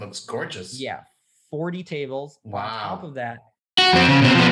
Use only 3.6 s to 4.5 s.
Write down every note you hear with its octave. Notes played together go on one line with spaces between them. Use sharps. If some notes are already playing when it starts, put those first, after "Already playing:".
F#4
F2 C4
C#3
B2 C4
F3 B3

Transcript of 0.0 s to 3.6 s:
looks gorgeous. Yeah. 40 tables. Wow. On top of that,